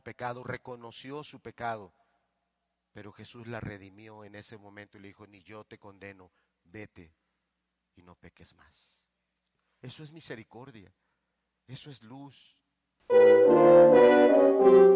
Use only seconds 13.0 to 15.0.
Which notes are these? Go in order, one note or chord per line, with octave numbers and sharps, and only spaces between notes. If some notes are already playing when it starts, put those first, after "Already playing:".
A2 G4 A#4 B4
D#3 A#3 D4 F4 C5
B3 D4 F#4 B4
C#4 G4 D#5
F#3 G#3 C4 G4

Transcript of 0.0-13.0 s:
pecado, reconoció su pecado, pero Jesús la redimió en ese momento y le dijo, ni yo te condeno, vete y no peques más. Eso es misericordia, eso es luz.